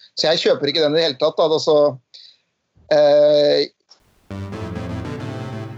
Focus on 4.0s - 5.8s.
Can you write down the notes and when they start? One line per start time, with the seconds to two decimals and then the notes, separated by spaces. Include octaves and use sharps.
4.31 G2
4.52 F2 A2
4.75 F2 A2
4.89 F2 A2
5.05 B2 D3
5.20 A2 C3
5.53 A2